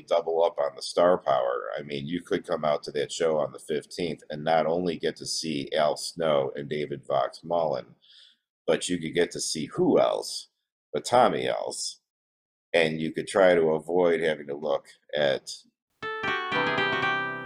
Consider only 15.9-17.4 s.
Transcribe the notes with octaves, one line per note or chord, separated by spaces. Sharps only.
A4
F#4 G4
C3 E3 G3 B3 D4 G4
G#4
G4
F#4
G4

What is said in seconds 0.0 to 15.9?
double up on the star power, I mean, you could come out to that show on the fifteenth and not only get to see Al Snow and David Vox Mullen, but you could get to see who else but Tommy Else, and you could try to avoid having to look at